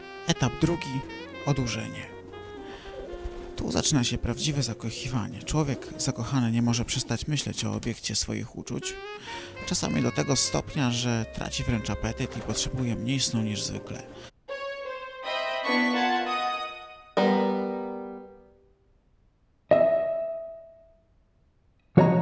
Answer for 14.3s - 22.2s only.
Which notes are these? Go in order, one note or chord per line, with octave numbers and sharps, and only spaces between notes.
C#5
C5
C5 D#5 E5 G5 B5 D#6
B3 D4 E4 C#6 B6
F4 A#4 F#5 A5 G#6
D#5 F#5 D#6
G3 B3 A#4
D#5 E5
F3 F#4 C#5 D#5 F5 A#5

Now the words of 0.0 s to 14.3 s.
Etap drugi odurzenie. Tu zaczyna się prawdziwe zakochiwanie. Człowiek zakochany nie może przestać myśleć o obiekcie swoich uczuć, czasami do tego stopnia, że traci wręcz apetyt i potrzebuje mniej snu niż zwykle.